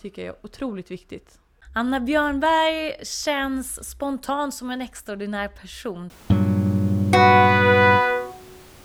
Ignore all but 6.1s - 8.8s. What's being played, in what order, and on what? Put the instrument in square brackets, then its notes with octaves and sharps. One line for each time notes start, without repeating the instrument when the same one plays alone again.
[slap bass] G2 A#2 F#3
[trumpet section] B3 B4 [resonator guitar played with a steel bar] F#4